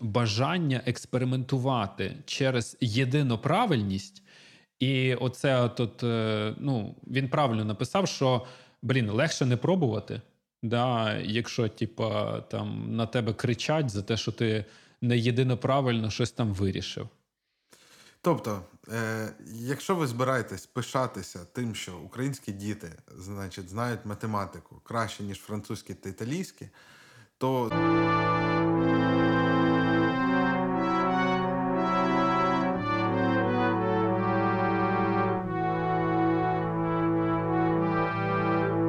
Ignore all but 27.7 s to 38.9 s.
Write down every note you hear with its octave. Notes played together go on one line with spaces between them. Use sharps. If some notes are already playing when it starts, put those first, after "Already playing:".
Already playing: A2 E3 D4 D5
C4 C5
C3 F#3
E4 E5
F#4 F#5
E4 E5
A2 F#3 D4 D5
C4 C5
B3 B4
A3 A4
G3 G4
A2 E3 F#4
E4
E4
F#4
G3 G4
A2 E3